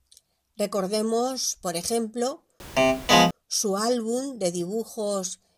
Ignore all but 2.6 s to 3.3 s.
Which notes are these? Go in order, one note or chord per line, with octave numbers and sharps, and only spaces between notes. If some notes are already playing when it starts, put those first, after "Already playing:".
C3
F3 G#3 B3